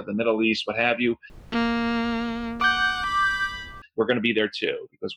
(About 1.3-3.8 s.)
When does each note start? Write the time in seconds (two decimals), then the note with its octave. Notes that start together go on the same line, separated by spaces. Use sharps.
1.52 A#3
2.61 F#5 D6 G6
3.07 B5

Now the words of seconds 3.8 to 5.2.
we're going to be there too because